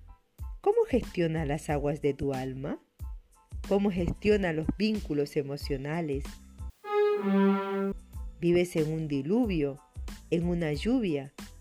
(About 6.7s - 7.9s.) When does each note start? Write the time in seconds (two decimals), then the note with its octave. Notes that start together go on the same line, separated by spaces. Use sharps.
6.85 G#4
7.18 G3